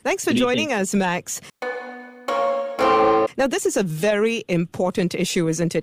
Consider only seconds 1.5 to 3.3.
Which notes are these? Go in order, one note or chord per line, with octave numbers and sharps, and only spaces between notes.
B3
A#3 C#5
A2 C#3 C4 G4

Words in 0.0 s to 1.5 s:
Thanks for Good joining evening. us, Max.